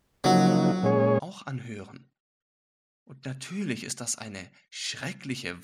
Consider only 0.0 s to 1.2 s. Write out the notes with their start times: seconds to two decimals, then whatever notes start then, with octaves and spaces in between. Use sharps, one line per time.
0.24 C#3 F3 F#3 A#3 D#4 F#4
0.83 A#2 G#3 C#4 G#4 C#5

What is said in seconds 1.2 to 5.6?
auch anhören. Und natürlich ist das eine schreckliche